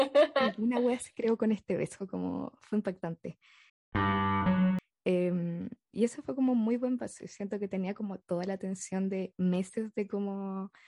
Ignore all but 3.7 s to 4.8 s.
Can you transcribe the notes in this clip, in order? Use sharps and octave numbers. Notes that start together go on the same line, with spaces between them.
G2
F#3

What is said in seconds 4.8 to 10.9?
Em, y eso fue como muy buen paso. Siento que tenía como toda la atención de meses de como